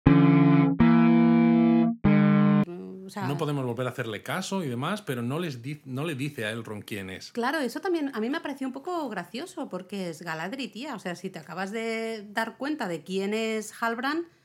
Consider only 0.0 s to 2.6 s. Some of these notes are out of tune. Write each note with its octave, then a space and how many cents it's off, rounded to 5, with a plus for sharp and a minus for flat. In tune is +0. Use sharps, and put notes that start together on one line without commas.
D3 +0 F3 -45 C#4 +0
E3 +15 A#3 +0
D3 +35 G#3 -40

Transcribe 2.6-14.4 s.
no podemos volver a hacerle caso y demás, pero no, les no le dice a Elrond quién es. Claro, eso también a mí me ha parecido un poco gracioso porque es Galadriel, tía. O sea, si te acabas de dar cuenta de quién es Halbrand